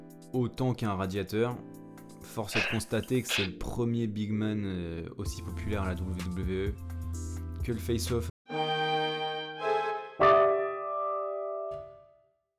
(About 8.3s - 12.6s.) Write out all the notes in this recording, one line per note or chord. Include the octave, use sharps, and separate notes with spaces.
D#3 G5
G#4 A4 C5 E5 G#5
G4 D5 E5 D6 D#6 A6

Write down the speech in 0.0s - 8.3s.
autant qu'un radiateur, force est de constater que c'est le premier big man aussi populaire à la WWE que le face-off